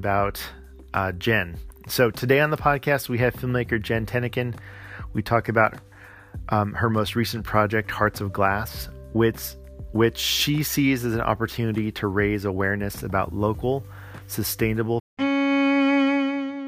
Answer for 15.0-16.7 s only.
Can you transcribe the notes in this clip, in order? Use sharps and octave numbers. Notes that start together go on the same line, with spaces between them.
C#4